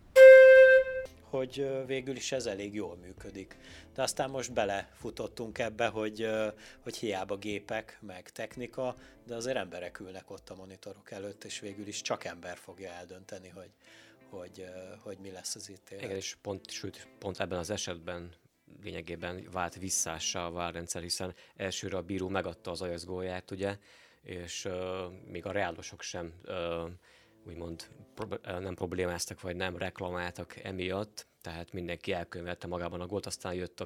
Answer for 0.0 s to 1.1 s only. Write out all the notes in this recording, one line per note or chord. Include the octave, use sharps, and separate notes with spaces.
C5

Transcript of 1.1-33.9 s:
hogy végül is ez elég jól működik. De aztán most belefutottunk ebbe, hogy, hogy hiába gépek, meg technika, de azért emberek ülnek ott a monitorok előtt, és végül is csak ember fogja eldönteni, hogy, hogy, hogy mi lesz az ítélet. Igen, és pont, sőt, pont ebben az esetben lényegében vált visszással a várrendszer, hiszen elsőre a bíró megadta az Ajax gólját, ugye, és uh, még a reálosok sem uh, úgymond nem problémáztak, vagy nem reklamáltak emiatt, tehát mindenki elkönyvelte magában a gólt, aztán jött a